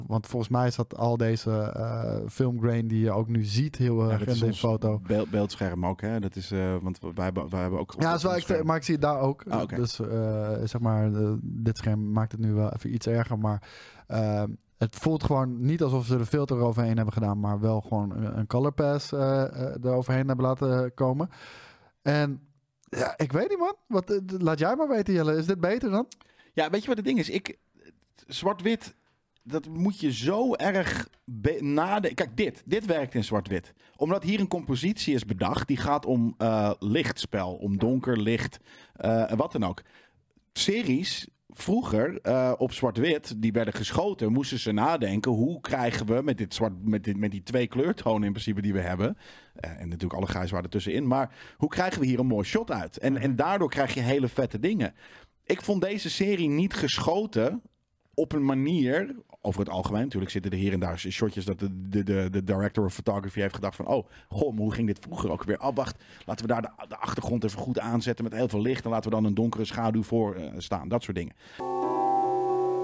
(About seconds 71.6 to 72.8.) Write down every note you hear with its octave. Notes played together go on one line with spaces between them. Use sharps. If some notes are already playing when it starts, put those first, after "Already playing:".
Already playing: C3 F#4 A4
D#3 E4 G4
C3 F#4
F#4
F#3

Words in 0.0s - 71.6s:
Want volgens mij dat al deze filmgrain die je ook nu ziet... heel erg in de foto. beeld- beeldscherm ook, hè? Dat is, want wij, hebben- wij hebben ook. Ja, is wel echt, maar ik zie het daar ook. Ah. Dus zeg maar, dit scherm maakt het nu wel even iets erger. Maar het voelt gewoon niet alsof ze er filter overheen hebben gedaan. Maar wel gewoon een, color pass eh, eroverheen hebben laten komen. En ja, ik weet niet man. Wat, eh, laat jij maar weten Jelle. Is dit beter dan? Ja, weet je wat het ding is? Ik, zwart-wit, dat moet je zo erg nadenken. Kijk, dit. Dit werkt in zwart-wit. Omdat hier een compositie is bedacht. Die gaat om eh, lichtspel. Om donker, licht en wat dan ook. Series vroeger eh, op zwart-wit, die werden geschoten, moesten ze nadenken hoe krijgen we met, dit zwart, met, dit, met die twee kleurtonen in principe die we hebben, eh, en natuurlijk alle grijs waren ertussenin, maar hoe krijgen we hier een mooi shot uit? En, en daardoor krijg je hele vette dingen. Ik vond deze serie niet geschoten op een manier, over het algemeen, natuurlijk zitten er hier en daar shotjes dat de, de, de, de director of photography heeft gedacht van, oh, goh, hoe ging dit vroeger ook weer? Oh, wacht, laten we daar de, de achtergrond even goed aanzetten met heel veel licht en laten we dan een donkere schaduw voor eh, staan, dat soort dingen.